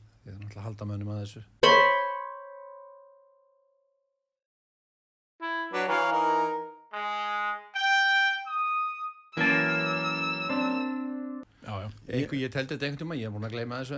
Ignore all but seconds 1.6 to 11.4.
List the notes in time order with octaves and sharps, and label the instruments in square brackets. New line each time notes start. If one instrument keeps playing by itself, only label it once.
[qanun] C5 C#5 B5 C6
[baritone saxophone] E4
[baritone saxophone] F#3 [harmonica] D4 B4
[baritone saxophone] E3 [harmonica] C#5 F5 [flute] A#5
[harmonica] D#4 A#4
[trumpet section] G#3
G5
D#6
[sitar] F#2 A#3 [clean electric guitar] E3 A5 [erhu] E6
[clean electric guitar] C4 D4